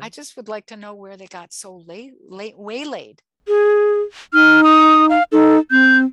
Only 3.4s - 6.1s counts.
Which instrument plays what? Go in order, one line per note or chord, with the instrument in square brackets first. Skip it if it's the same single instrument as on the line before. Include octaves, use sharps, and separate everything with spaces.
[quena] G#4
[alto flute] D#4 [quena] F6
[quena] D#6
F5
[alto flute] D#4 [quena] A4
[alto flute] C4 [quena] G6